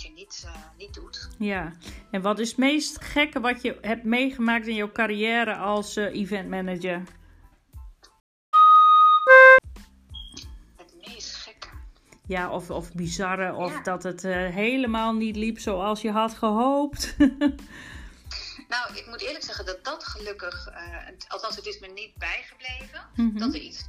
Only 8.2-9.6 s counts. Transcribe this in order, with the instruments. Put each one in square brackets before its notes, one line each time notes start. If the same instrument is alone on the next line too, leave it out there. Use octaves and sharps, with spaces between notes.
[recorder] D#6
[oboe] C5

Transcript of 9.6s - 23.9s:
Het meest gekke? Ja, of, of bizarre, of Ja. dat het helemaal niet liep zoals je had gehoopt. Nou, ik moet eerlijk zeggen dat dat gelukkig, uh, althans het is me niet bijgebleven, Mhm. dat er iets